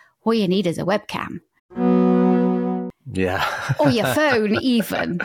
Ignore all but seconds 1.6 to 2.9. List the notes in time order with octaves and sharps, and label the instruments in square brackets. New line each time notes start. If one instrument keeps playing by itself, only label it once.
[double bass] F#3 B3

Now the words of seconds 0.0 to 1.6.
all you need is a webcam